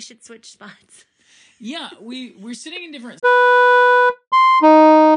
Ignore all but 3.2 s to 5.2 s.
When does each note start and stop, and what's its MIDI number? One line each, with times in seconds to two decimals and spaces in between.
3.24 4.09 71
4.32 4.59 84
4.62 5.14 63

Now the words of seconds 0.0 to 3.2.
should switch spots? Yeah, we we're sitting in different